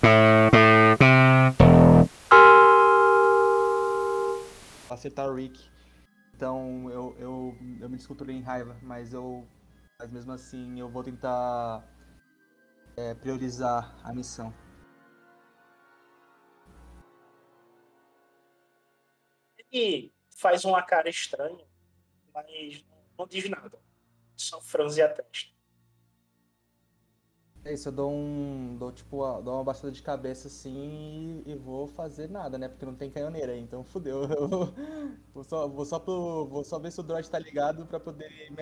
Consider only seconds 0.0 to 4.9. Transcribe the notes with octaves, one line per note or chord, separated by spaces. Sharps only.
A2
A2
C3
E1
G4 A#4 G#5 C6 E6 F6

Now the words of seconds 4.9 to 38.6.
acertar o Rick. Então eu, eu, eu me descontrolei em raiva, mas eu. Mas mesmo assim eu vou tentar é, priorizar a missão. Ele faz uma cara estranha, mas não diz nada. Só franze a testa. É isso, eu dou um. dou tipo, a- dou uma baixada de cabeça assim e, e vou fazer nada, né? Porque não tem canhoneira, então fudeu. Eu vou só, vou só pro. Vou só ver se o droid tá ligado pra poder me